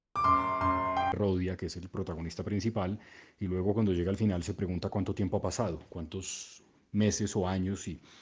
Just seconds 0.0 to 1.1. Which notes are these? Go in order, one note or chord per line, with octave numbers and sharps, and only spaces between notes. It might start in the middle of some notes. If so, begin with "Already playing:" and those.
D6
F#2 C6
F#2 C6
G5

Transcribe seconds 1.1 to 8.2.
Rodia, que es el protagonista principal, y luego cuando llega al final se pregunta cuánto tiempo ha pasado, cuántos meses o años, y